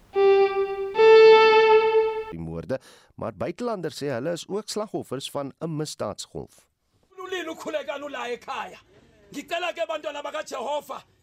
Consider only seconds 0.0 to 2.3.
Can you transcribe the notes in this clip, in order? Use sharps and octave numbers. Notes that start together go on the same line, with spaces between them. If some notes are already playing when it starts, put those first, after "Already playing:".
G4
A4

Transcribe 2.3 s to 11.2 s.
die moorde, maar buitelanders sê hulle is ook slagoffers van 'n misdaadsgolf. Ulilo khuleka nula ekhaya. Ngicela ke bantwana baka Jehova